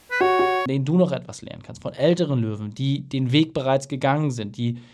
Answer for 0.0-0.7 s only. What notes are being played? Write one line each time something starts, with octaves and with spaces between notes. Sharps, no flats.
B4
F#4 C#5
F#4